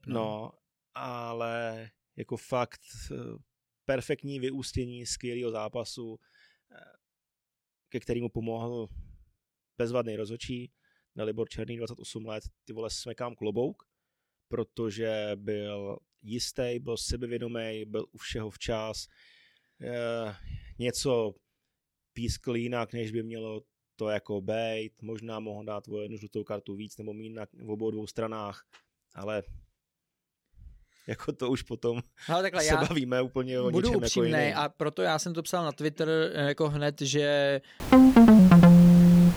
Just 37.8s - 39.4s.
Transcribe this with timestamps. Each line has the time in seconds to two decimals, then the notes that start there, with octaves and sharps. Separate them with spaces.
37.92 C4
38.16 A#3
38.28 A3
38.39 F#3
38.51 F3
38.63 F3